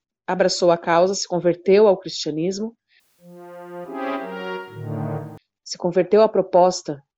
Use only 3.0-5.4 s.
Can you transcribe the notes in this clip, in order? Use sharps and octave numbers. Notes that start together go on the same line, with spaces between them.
F3
C4 C#4 E4 G4 G#4
F#3 A#4
A2 D3 D#3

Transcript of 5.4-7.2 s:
se converteu à proposta